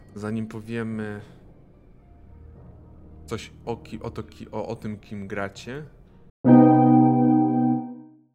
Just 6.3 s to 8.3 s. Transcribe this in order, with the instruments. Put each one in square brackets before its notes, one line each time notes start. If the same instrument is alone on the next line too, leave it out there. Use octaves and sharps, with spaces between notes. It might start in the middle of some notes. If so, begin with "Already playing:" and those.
[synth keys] C3 B3 D#4 G5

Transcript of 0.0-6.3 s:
zanim powiemy coś o, ki, o, to, ki, o, o tym, kim gracie,